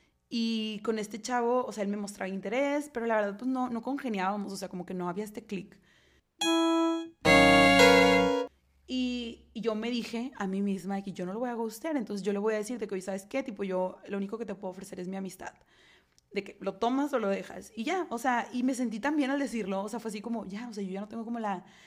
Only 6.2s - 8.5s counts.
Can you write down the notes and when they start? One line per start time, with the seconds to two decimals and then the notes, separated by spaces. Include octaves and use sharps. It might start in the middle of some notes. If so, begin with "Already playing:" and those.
6.41 E4 G#5
7.25 A1 D#3 F#3 C#4 C#5 F5
7.79 A#4 B4 G#5